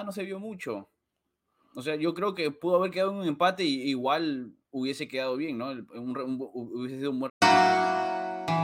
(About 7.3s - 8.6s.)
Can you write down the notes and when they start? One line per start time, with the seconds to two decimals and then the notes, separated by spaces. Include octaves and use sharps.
7.42 F#3 A#3 E4 F#4
8.48 E3